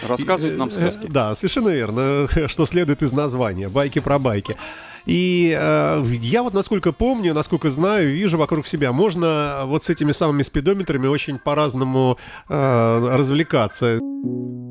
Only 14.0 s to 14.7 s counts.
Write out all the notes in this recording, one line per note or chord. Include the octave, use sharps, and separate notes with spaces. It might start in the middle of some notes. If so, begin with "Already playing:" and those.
Already playing: C#4
B2